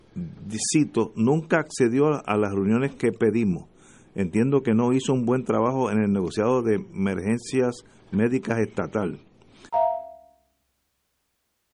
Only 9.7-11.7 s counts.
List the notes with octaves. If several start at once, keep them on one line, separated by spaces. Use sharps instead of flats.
E5 F5 A#5